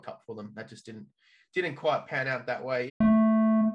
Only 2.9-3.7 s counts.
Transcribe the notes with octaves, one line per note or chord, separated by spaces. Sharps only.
A3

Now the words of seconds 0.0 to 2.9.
Cup for them. That just didn't didn't quite pan out that way.